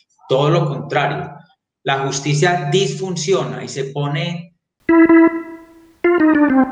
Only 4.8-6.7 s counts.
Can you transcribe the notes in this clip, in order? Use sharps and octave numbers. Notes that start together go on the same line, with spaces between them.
E4
E4
F4
D#4
D4
C4